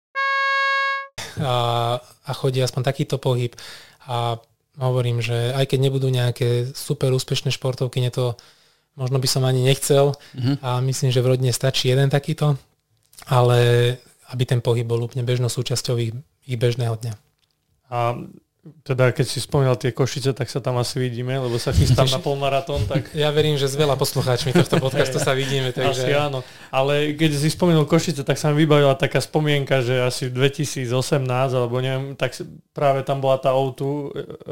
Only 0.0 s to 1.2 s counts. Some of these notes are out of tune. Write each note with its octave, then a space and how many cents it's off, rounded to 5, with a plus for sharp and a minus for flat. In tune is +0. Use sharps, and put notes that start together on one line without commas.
C#5 -20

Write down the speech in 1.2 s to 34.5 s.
a, a chodí aspoň takýto pohyb. A hovorím, že aj keď nebudú nejaké super úspešné športovky, to možno by som ani nechcel uh-huh. a myslím, že v rodine stačí jeden takýto, ale aby ten pohyb bol úplne bežnou súčasťou ich, ich bežného dňa. A teda keď si spomínal tie Košice, tak sa tam asi vidíme, lebo sa chystám na polmaratón. Tak... Ja verím, že s veľa poslucháčmi tohto podcastu sa vidíme. Takže... Asi áno. Ale keď si spomenul Košice, tak sa mi vybavila taká spomienka, že asi v 2018, alebo neviem, tak práve tam bola tá O2 uh,